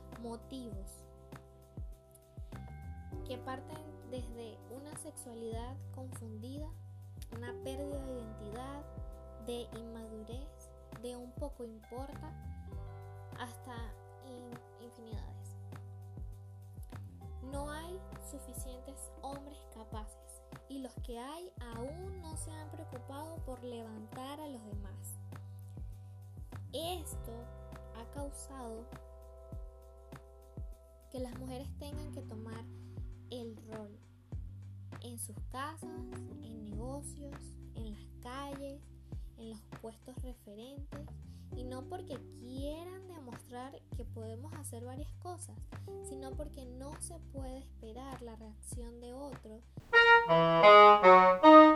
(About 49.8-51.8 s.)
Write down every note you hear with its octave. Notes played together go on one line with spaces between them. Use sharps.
A#4
E3
G#3
F#3
D#4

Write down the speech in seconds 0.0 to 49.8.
motivos que parten desde una sexualidad confundida, una pérdida de identidad, de inmadurez, de un poco importa, hasta infinidades. No hay suficientes hombres capaces y los que hay aún no se han preocupado por levantar a los demás. Esto ha causado que las mujeres tengan que tomar el rol en sus casas, en negocios, en las calles, en los puestos referentes y no porque quieran demostrar que podemos hacer varias cosas, sino porque no se puede esperar la reacción de otro